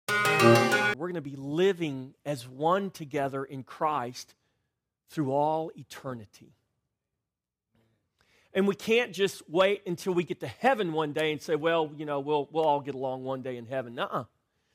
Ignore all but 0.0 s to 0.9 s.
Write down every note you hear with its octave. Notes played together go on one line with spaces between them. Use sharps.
G#3
D#3
A#2 G4
C4
G#3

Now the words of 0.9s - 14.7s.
We're going to be living as one together in Christ through all eternity. And we can't just wait until we get to heaven one day and say, well, you know, we'll, we'll all get along one day in heaven. Nuh